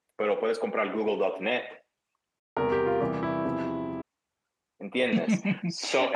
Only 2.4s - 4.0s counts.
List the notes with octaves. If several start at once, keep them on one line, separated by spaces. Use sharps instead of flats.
E2 C3 G3 A#4
G4
F4
E2 C3 E3 G3 G4
E4
E2 C3 F3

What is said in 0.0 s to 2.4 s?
pero puedes comprar google.net.